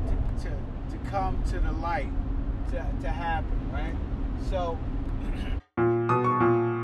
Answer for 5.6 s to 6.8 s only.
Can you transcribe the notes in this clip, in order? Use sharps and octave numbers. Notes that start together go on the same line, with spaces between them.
A#2
B2 D#6
C#6
A#2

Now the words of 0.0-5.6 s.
To, to, to come to the light, to, to happen, right? So